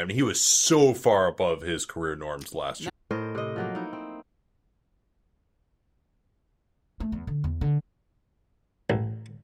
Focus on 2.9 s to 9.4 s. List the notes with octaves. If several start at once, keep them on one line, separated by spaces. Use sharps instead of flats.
A2 A#4 C5 D#5
C3 D#5
F3 F#3 A#3
D#4 E4
C4
A3
E2
D3
E2
D3
A1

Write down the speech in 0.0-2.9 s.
I mean, he was so far above his career norms last year.